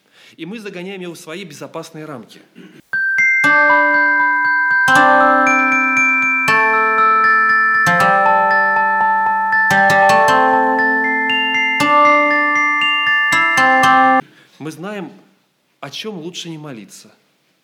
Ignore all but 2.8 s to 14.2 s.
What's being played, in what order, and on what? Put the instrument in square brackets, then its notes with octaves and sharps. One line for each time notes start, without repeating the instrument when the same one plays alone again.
[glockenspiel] G6
C7
[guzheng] D4 [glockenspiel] G6
[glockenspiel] B5
G6
B5
G6
G6
[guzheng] C4
[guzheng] D4 [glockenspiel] A6
[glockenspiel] E6
D7
D7
D7
D7
[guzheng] A3 [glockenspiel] A6
[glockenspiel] E6
E6
A6
A6
A6
[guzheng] F3
[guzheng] G3 [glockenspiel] E6
[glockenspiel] A5
A6
A5
A5
A5
A6
[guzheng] G3
[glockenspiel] A6
[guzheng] G3
[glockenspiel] A5
[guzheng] A3
[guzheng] C4 [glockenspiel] A5
[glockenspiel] A5
A6
C7
F7
C7
[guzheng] D4 [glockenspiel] D6
[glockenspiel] C7
A6
C7
F7
A6
[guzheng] E4 [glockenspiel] C7
[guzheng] C4 [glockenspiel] A6
[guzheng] C4 [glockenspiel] D6